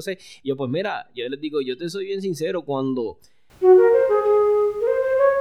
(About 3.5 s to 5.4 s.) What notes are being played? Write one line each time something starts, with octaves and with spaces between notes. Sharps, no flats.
F#4
A#4
C5
G#4
G#4
A#4
C5
C5
C#5